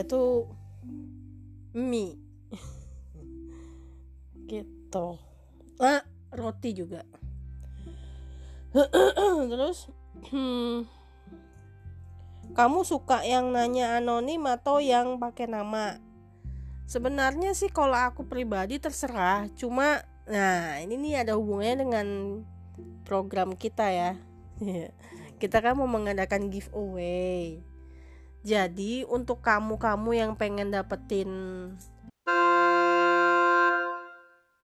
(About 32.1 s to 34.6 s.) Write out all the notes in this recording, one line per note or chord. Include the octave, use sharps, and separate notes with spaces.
F4 C5 F6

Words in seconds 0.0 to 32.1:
itu mie gitu ah roti juga. Terus hmm, kamu suka yang nanya anonim atau yang pakai nama? Sebenarnya sih kalau aku pribadi terserah. Cuma nah ini nih ada hubungannya dengan program kita ya. Kita kan mau mengadakan giveaway. Jadi untuk kamu-kamu yang pengen dapetin